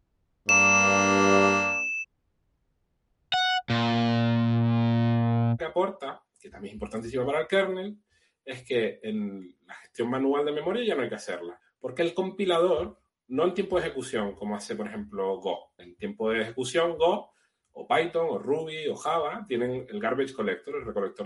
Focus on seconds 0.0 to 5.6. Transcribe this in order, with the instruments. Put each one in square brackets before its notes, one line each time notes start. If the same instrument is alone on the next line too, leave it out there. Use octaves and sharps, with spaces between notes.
[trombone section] G2 [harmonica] A#3 D4 [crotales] E7
[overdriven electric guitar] F#5
A#2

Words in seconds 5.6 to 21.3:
que aporta, que también es importantísima para el kernel, es que en la gestión manual de memoria ya no hay que hacerla. Porque el compilador no en tiempo de ejecución, como hace, por ejemplo, Go. En tiempo de ejecución, Go, o Python, o Ruby, o Java, tienen el garbage collector, el recolector